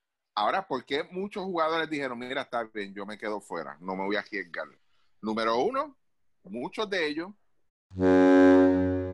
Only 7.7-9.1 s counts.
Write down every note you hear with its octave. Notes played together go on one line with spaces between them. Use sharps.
F#2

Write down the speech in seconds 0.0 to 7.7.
Ahora, ¿por qué muchos jugadores dijeron, mira, está bien, yo me quedo fuera, no me voy a arriesgar? Número uno, muchos de ellos